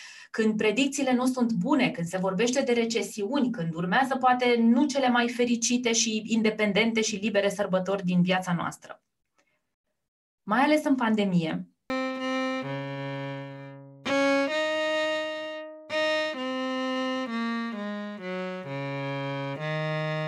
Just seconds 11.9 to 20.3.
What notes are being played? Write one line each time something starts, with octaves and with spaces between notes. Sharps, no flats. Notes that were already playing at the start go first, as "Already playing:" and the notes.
Already playing: C4
C4
C#3
C#4
D#4
D#4
C4
A#3
G#3
F#3
C#3
D#3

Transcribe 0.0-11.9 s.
Când predicțiile nu sunt bune, când se vorbește de recesiuni, când urmează poate nu cele mai fericite și independente și libere sărbători din viața noastră mai ales în pandemie,